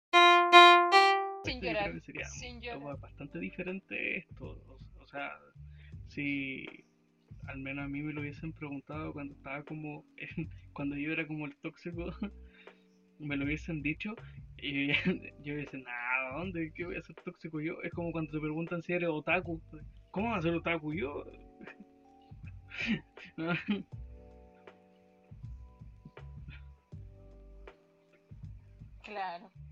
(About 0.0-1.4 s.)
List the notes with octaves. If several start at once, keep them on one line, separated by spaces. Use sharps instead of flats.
F4
F4
G4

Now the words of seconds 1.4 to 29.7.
Sin llorar. que sería Sin llorar. bastante diferente esto. O, o sea, si al menos a mí me lo hubiesen preguntado cuando estaba como, en- cuando yo era como el tóxico, me lo hubiesen dicho y yo hubiese, nada, ¿dónde? ¿Qué voy a ser tóxico yo? Es como cuando te preguntan si eres otaku. ¿Cómo vas a ser otaku yo? Claro.